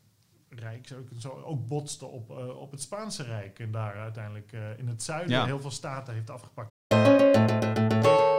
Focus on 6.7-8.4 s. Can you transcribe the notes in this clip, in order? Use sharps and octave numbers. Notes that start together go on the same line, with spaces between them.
A2 C5 D#5
C#4
C#4
A2
A2
A2
A2
A2
D#3 A4 C#5
D#3